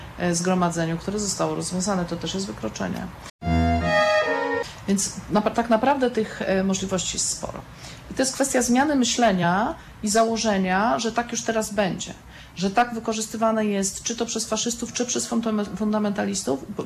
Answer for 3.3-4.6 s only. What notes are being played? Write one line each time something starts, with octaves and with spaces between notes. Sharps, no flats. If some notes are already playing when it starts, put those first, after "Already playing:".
E2 F5
D#5 E5 G#5
C#4 A#4 B4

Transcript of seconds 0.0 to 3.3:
e, zgromadzeniu, które zostało rozwiązane, to też jest wykroczenie.